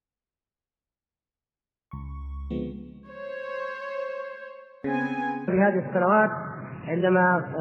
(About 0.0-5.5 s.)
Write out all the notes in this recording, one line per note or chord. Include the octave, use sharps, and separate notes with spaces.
C#2 C#6
D3 F3 G#3 B3 C4
C5 C#5
C#3 B3 C4 G#5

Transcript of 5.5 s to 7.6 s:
بهذه السنوات عندما آه،